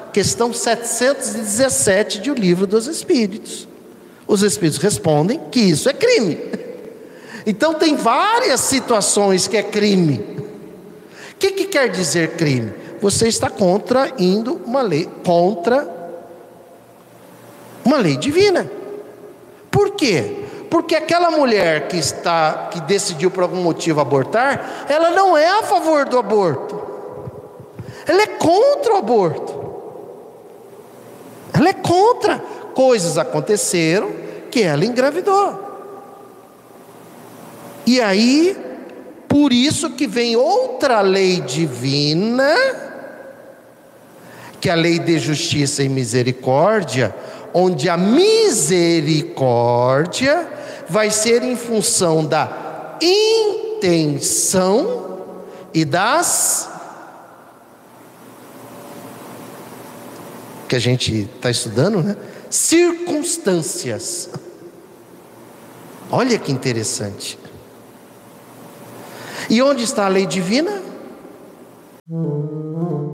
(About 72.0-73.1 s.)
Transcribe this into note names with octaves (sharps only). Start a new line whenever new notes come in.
E3
D3
D#3
E3
F3
D3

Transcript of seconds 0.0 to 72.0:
questão 717 de O Livro dos Espíritos. Os Espíritos respondem que isso é crime. Então, tem várias situações que é crime. O que, que quer dizer crime? Você está contraindo uma lei, contra uma lei divina. Por quê? Porque aquela mulher que está, que decidiu por algum motivo abortar, ela não é a favor do aborto. Ela é contra o aborto. Ela é contra. Coisas aconteceram que ela engravidou. E aí, por isso que vem outra lei divina, que é a lei de justiça e misericórdia, onde a misericórdia vai ser em função da intenção e das que a gente está estudando, né? Circunstâncias. Olha que interessante. E onde está a lei divina?